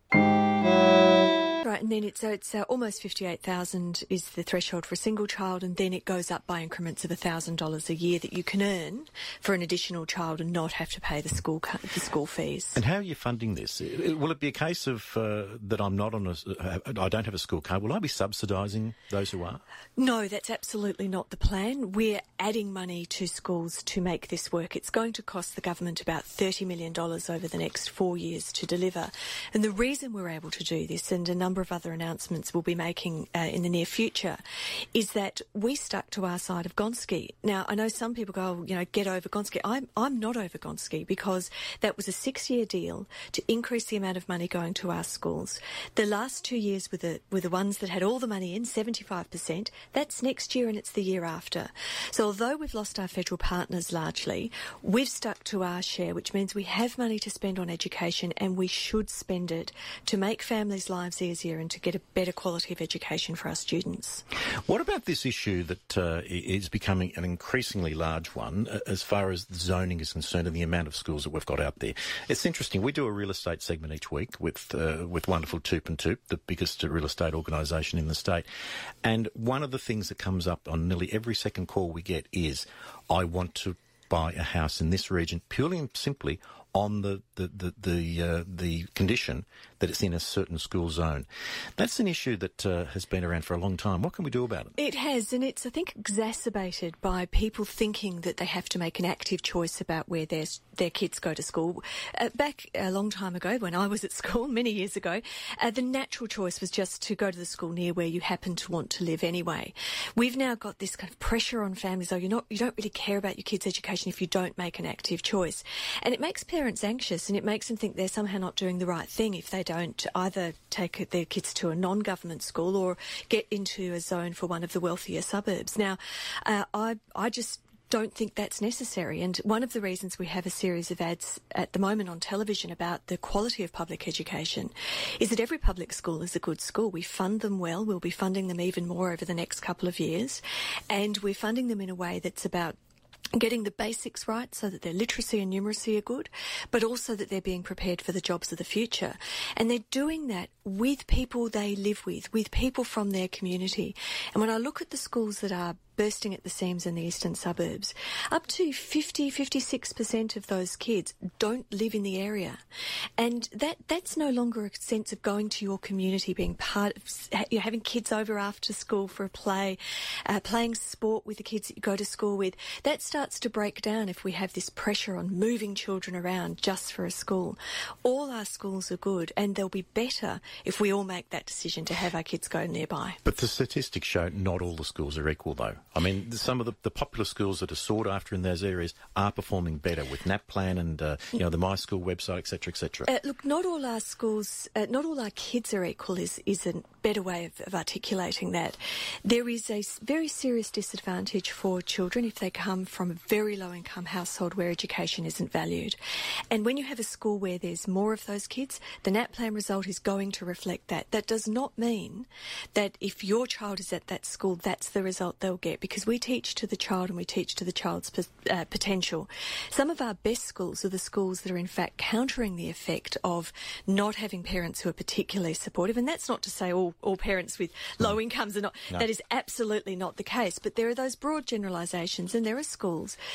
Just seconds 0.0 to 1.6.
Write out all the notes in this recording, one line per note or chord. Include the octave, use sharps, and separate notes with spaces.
G#2 G4 C7
F#3 E4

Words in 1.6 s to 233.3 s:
right. And then it's uh, it's uh, almost fifty-eight thousand is the threshold for a single child, and then it goes up by increments of thousand dollars a year that you can earn for an additional child and not have to pay the school the school fees. And how are you funding this? Will it be a case of uh, that I'm not on a, I don't have a school card, will I be subsidising those who are? No, that's absolutely not the plan. We're adding money to schools to make this work. It's going to cost the government about $30 million over the next four years to deliver. And the reason we're able to do this, and a number of other announcements we'll be making uh, in the near future, is that we stuck to our side of Gonski. Now, I know some people go, oh, you know, get over Gonski. I'm, I'm not over Gonski because that was a six year deal to increase the amount of money going to our schools the last two years were the, were the ones that had all the money in, 75%. That's next year and it's the year after. So although we've lost our federal partners largely, we've stuck to our share, which means we have money to spend on education and we should spend it to make families' lives easier and to get a better quality of education for our students. What about this issue that uh, is becoming an increasingly large one uh, as far as zoning is concerned and the amount of schools that we've got out there? It's interesting. We do a real estate segment each week with uh, with wonderful Toop and Toop, the biggest real estate organisation in the state. And one of the things that comes up on nearly every second call we get is, I want to buy a house in this region purely and simply on the the the the, uh, the condition that it's in a certain school zone. That's an issue that uh, has been around for a long time. What can we do about it? It has, and it's I think exacerbated by people thinking that they have to make an active choice about where their their kids go to school. Uh, back a long time ago, when I was at school many years ago, uh, the natural choice was just to go to the school near where you happen to want to live anyway. We've now got this kind of pressure on families. Oh, you're not you don't really care about your kids' education if you don't make an active choice, and it makes parents anxious and it makes them think they're somehow not doing the right thing if they don't either take their kids to a non-government school or get into a zone for one of the wealthier suburbs. Now, uh, I, I just don't think that's necessary. And one of the reasons we have a series of ads at the moment on television about the quality of public education is that every public school is a good school. We fund them well. We'll be funding them even more over the next couple of years. And we're funding them in a way that's about getting the basics right so that their literacy and numeracy are good, but also that they're being prepared for the jobs of the future. And they're doing that with people they live with, with people from their community. And when I look at the schools that are bursting at the seams in the eastern suburbs. Up to 50, 56% of those kids don't live in the area. And that, that's no longer a sense of going to your community, being part of, you're having kids over after school for a play, uh, playing sport with the kids that you go to school with. That starts to break down if we have this pressure on moving children around just for a school. All our schools are good and they'll be better if we all make that decision to have our kids go nearby. But the statistics show not all the schools are equal though. I mean, some of the, the popular schools that are sought after in those areas are performing better with NAPLAN and uh, you know the My School website, etc., etc. Uh, look, not all our schools, uh, not all our kids are equal. Is is a better way of, of articulating that. There is a very serious disadvantage for children if they come from a very low income household where education isn't valued, and when you have a school where there's more of those kids, the NAPLAN result is going to reflect that. That does not mean that if your child is at that school, that's the result they'll get because we teach to the child and we teach to the child's uh, potential. Some of our best schools are the schools that are in fact countering the effect of not having parents who are particularly supportive. And that's not to say all, all parents with low mm. incomes are not. No. That is absolutely not the case. But there are those broad generalisations and there are schools